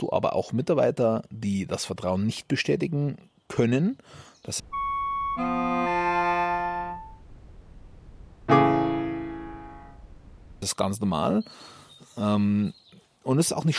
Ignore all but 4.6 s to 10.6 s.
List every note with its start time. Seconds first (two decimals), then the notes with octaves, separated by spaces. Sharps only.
4.73 C#6
5.37 F3 B3
5.86 A5
8.48 A2 C#3 E3 G#4 D6